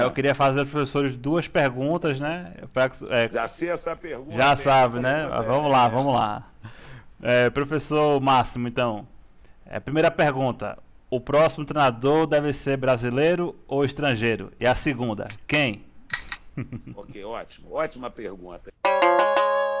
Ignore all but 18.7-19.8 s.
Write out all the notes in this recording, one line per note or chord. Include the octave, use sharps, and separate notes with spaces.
G3 C#5
F3
G#3
G#3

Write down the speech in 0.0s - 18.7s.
eu queria fazer aos professores duas perguntas, né? Pra, é, já sei essa pergunta. Já mesmo, sabe, né? vamos lá, vamos lá. É, professor Máximo, então. É, primeira pergunta: o próximo treinador deve ser brasileiro ou estrangeiro? E a segunda, quem? ok, ótimo. Ótima pergunta.